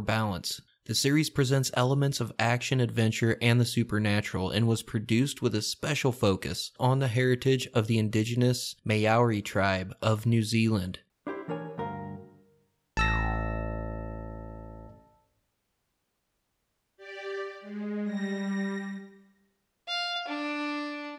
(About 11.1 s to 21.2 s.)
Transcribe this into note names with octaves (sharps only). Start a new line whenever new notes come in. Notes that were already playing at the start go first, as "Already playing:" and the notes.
D4 E4 G4 C5
E3 D4 A#4 C#5 G#5
D2 G2 A#4 F5
A1 A5 E6 A#6
G4 D5
G#3
G3 A#6
F5
D4